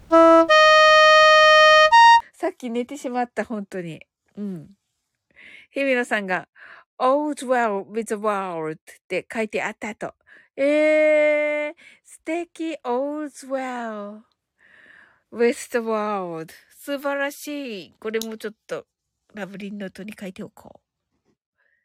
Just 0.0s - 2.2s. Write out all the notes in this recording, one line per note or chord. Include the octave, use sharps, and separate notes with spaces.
E4
D#5
A#5